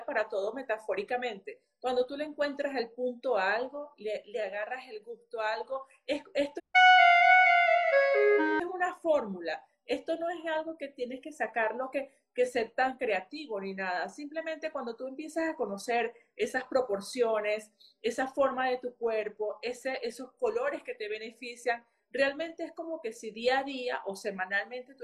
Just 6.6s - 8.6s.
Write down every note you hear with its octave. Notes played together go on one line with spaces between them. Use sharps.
F#5
F5
F#5
F5
E5
F5
E5
C#5
G#4
D#4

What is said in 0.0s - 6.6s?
para todo metafóricamente. Cuando tú le encuentras el punto a algo, le, agarras el gusto a algo, esto